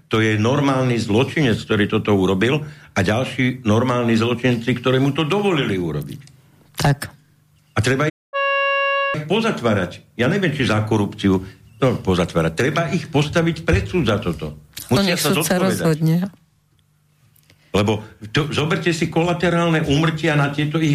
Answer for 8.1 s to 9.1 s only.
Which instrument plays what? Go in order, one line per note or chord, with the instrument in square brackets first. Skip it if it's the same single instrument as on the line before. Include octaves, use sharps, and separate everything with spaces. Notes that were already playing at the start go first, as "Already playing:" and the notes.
[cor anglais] C#5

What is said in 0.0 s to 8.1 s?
To je, to je normálny zločinec, ktorý toto urobil a ďalší normálni zločinci, ktorí mu to dovolili urobiť. Tak. A treba